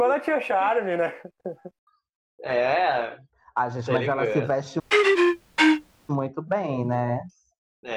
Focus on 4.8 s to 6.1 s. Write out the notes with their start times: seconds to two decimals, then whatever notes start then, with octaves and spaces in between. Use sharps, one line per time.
4.92 G#4
5.04 G4
5.16 F4
5.59 D#4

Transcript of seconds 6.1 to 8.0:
muito bem, né? É,